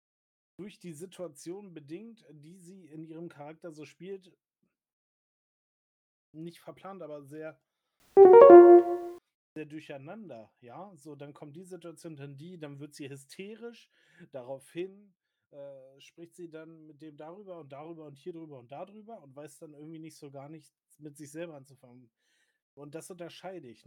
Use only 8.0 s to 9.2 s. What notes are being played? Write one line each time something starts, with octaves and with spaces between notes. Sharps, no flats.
G4
F#4
A#4
C#5
F4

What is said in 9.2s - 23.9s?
sehr durcheinander, ja. So, dann kommt die Situation, dann die, dann wird sie hysterisch, daraufhin äh, spricht sie dann mit dem darüber und darüber und hier drüber und darüber und weiß dann irgendwie nicht so gar nichts mit sich selber anzufangen. Und das unterscheide ich.